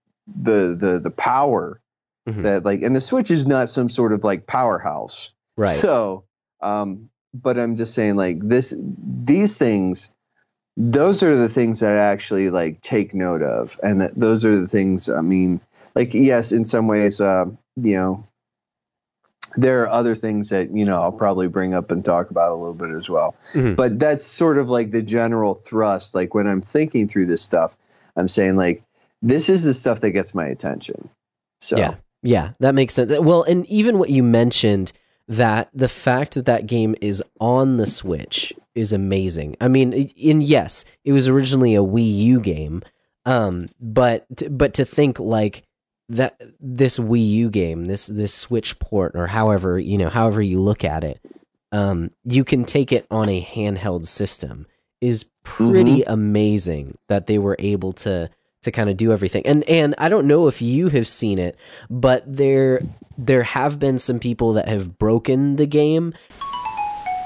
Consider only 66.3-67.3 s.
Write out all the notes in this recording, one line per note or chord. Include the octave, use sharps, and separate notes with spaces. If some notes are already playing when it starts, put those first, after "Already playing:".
C#6
B5
A5
G#5
F#5